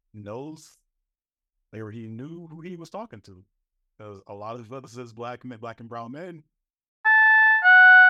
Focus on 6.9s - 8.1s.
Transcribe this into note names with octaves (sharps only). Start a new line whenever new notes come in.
A5
F#5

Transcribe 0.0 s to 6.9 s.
knows, or he knew who he was talking to, because a lot of us as black men, black and brown men,